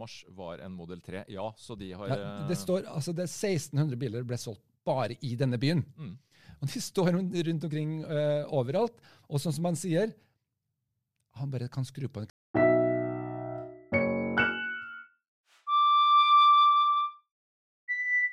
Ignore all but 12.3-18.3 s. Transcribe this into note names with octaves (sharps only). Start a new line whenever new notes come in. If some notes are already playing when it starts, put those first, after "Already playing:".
B1 E5 B6
F#1 C#5 C#7
F6 F#6 C#7 E7
D6
B6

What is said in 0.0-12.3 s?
mars, var en Model 3. Ja, så de har Ja, det står, altså det er 1600 biler ble solgt bare i denne byen. Mm. Og de står rundt omkring eh, overalt. Og sånn som han sier, han bare kan skru på en